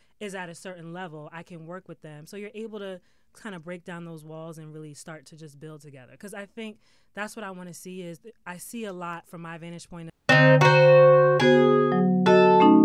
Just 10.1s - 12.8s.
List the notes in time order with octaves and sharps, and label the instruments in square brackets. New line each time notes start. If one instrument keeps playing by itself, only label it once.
[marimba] D3 [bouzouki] C4 D#4
[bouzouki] F#4 C5 [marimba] A#5
[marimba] B3 F#4 C5 [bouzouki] G#4
[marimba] F#3
[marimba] F#4 D#5 [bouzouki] A4
[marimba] A3 C#4 D#4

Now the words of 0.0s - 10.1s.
is at a certain level. I can work with them. So you're able to kind of break down those walls and really start to just build together. Because I think that's what I want to see is I see a lot from my vantage point